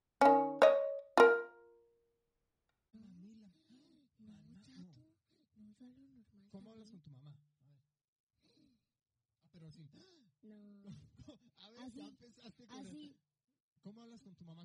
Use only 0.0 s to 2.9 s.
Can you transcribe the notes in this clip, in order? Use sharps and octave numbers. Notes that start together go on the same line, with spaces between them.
D#3 C#4
C#5 D#5
F4 A#4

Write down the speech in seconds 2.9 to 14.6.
No. mamila. No, Mamá, chato, no, yo hablo normal. ¿Cómo hablas con tu mamá? A ver. Ah, pero así. No, A ver, Así, ya empezaste con así. el- ¿Cómo hablas con tu mamá